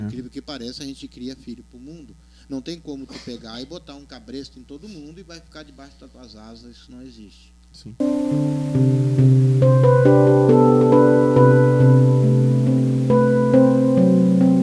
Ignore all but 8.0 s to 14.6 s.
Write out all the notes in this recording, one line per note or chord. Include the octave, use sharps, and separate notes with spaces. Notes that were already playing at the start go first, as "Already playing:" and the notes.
Already playing: C4 D4 C5
D3
C3
C3
C3 C5
B4
D4 G4
G4
B3 A4
A4
D4 B4
C3 B4
C3
A3
C4
A3 B4
C4 C5
F#3
C4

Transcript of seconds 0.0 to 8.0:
incrível que pareça, a gente cria filho pro mundo. Não tem como tu pegar e botar um cabresto em todo mundo e vai ficar debaixo das tuas asas, isso não existe Sim.